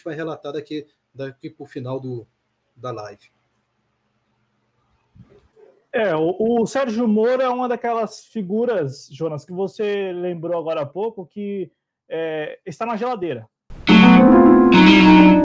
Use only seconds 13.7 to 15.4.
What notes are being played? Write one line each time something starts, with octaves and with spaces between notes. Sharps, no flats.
F#3 A3
B3
C4
E4
F4
E4
F#3 D#4
G3 E4
F#3 D#4
D4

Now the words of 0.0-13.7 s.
vai relatar daqui, daqui para o final do, da live. É, o, o, Sérgio Moro é uma daquelas figuras, Jonas, que você lembrou agora há pouco, que é, está na geladeira.